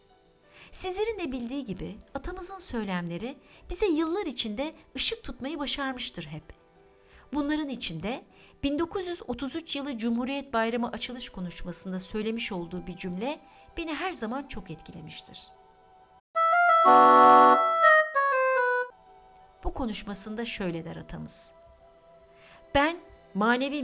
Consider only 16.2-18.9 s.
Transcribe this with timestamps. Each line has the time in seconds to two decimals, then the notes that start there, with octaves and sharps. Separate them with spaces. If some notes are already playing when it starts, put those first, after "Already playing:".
16.36 E5
16.52 F5
16.68 E5
16.85 B3 D4 F#4
17.83 D#5
18.15 C#5
18.32 C5
18.56 B4